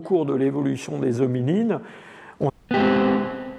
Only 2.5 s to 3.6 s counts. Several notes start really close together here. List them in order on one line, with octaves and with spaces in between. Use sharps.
B3 G4 G#3 C4